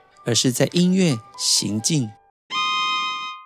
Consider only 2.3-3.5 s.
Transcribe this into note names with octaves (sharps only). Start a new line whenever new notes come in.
C6 D#6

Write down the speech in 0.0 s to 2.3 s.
而是在音乐行进、